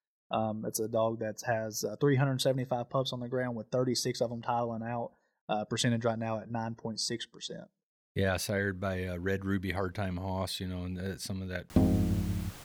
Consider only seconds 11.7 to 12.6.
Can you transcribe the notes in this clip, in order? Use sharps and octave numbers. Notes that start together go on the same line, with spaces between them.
G1 F2 G#2 C4